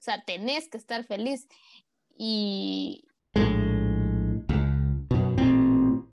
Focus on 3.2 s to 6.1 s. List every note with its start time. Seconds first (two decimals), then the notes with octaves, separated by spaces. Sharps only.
3.36 A#1 A2 G#3
4.49 C#2
5.11 F#2 B2
5.38 A1 A#2 C4